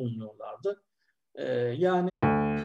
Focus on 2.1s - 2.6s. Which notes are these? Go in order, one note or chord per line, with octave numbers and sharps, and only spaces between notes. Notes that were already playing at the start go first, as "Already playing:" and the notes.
D2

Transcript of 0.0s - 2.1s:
bulunuyorlardı. Ee, yani